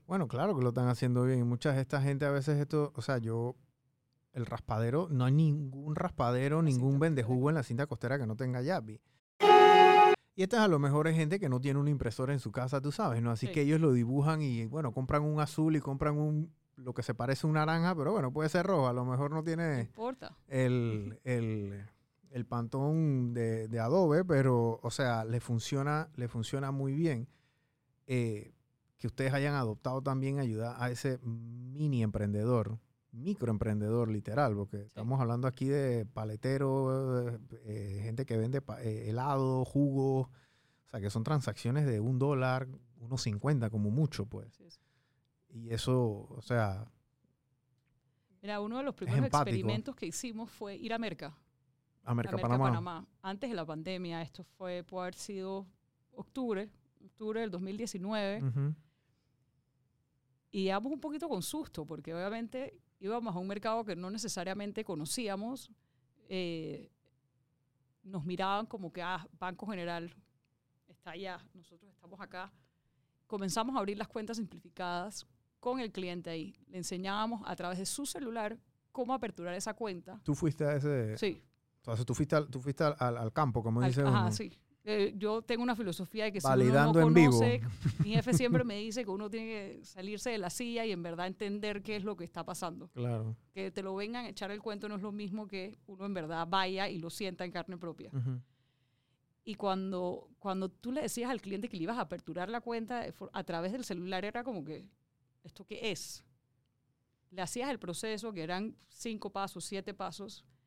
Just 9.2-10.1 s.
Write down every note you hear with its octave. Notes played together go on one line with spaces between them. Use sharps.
F#4 G#4